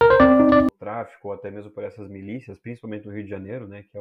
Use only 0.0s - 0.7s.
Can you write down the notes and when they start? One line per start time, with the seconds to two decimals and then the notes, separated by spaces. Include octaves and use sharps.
0.01 A#4
0.10 C5
0.20 C4 D5
0.40 D#4
0.52 D5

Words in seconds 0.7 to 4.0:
tráfico ou até mesmo por essas milícias, principalmente no Rio de Janeiro, né, que é